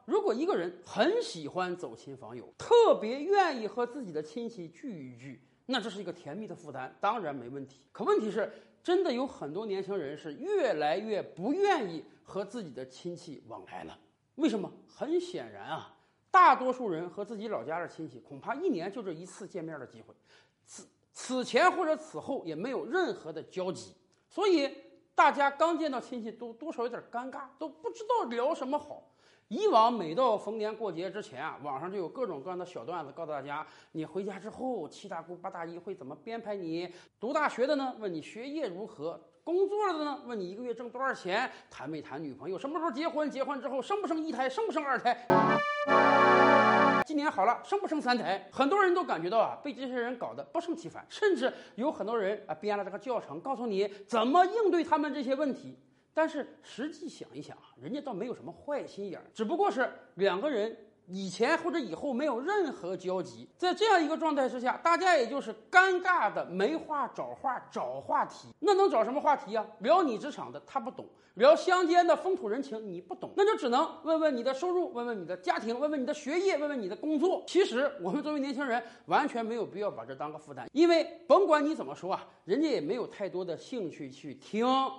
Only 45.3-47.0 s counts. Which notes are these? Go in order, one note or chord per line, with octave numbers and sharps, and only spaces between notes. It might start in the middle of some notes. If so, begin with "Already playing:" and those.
Already playing: D2 C#3 F#3 A3
D5
B2 F#3 A3 C#4 D5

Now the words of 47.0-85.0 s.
今年好了，生不生三胎？很多人都感觉到啊，被这些人搞得不胜其烦，甚至有很多人啊编了这个教程，告诉你怎么应对他们这些问题。但是实际想一想啊，人家倒没有什么坏心眼儿，只不过是两个人以前或者以后没有任何交集，在这样一个状态之下，大家也就是尴尬的没话找话找话题，那能找什么话题啊？聊你职场的他不懂，聊乡间的风土人情你不懂，那就只能问问你的收入，问问你的家庭，问问你的学业，问问你的工作。其实我们作为年轻人，完全没有必要把这当个负担，因为甭管你怎么说啊，人家也没有太多的兴趣去听。